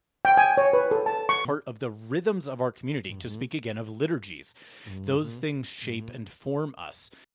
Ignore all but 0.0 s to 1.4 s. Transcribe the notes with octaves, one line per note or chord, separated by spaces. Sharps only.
G5
G#5
C#5
B4
A4
A5
C#6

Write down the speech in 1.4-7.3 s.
part of the rhythms of our community to mm-hmm. speak again of liturgies those mm-hmm. things shape and form us